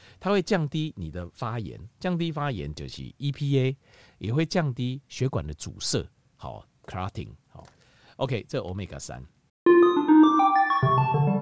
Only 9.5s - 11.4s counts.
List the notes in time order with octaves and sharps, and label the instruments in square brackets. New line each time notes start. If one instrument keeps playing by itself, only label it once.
[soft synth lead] F4
D#6
D4
D#4
D6
G5
A6
C#6
C3
A5
D3
G3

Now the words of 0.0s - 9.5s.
它会降低你的发炎，降低发炎就是 EPA，也会降低血管的阻塞。好，Clotting。好，OK，这 Omega 三。